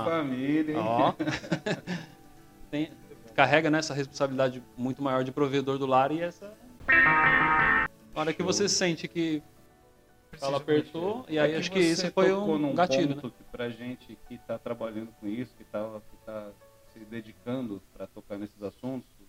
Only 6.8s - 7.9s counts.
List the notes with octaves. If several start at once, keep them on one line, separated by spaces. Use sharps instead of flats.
C4 E4
D#3
A3 C4
D#3
A3 C4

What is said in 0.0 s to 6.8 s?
de família, oh. tem, carrega nessa responsabilidade muito maior de provedor do lar e essa